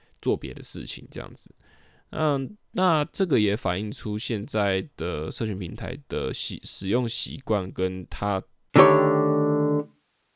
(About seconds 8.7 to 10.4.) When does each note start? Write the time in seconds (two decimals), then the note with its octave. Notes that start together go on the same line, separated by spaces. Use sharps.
8.76 D3 D#3 A3 G4 C#5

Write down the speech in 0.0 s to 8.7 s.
做别的事情，这样子。嗯，那这个也反映出现在的社群平台的习使用习惯跟它。